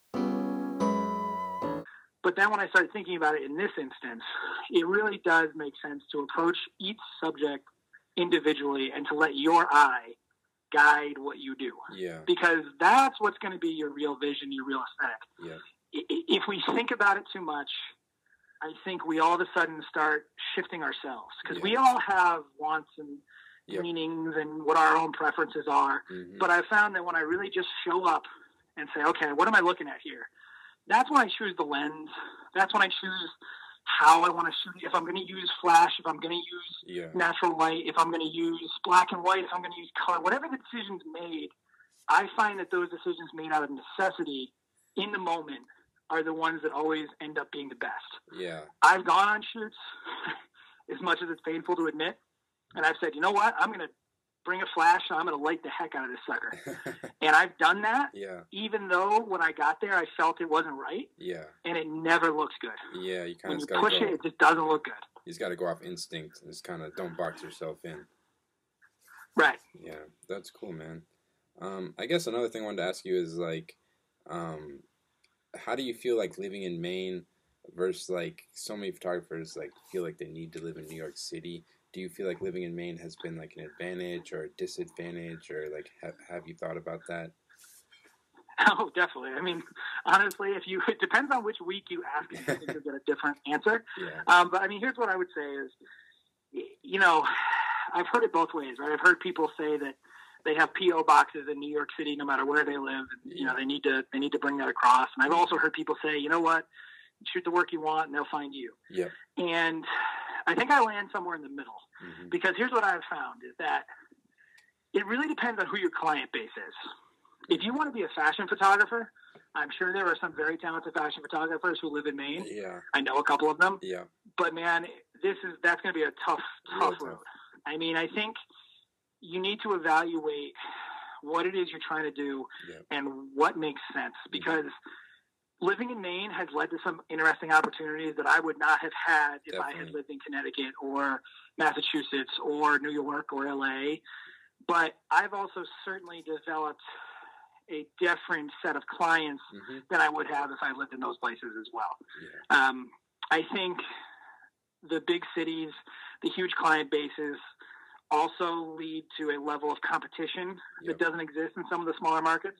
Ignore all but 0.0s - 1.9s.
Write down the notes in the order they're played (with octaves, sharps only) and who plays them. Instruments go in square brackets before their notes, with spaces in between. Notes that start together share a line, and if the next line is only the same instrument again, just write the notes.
[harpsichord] C#2 G3 [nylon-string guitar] B3 [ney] C#4
[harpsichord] F#2 B4 C#6 [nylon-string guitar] G#3 [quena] B5
[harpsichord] A1 [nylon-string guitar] D#2 D4 [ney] C#5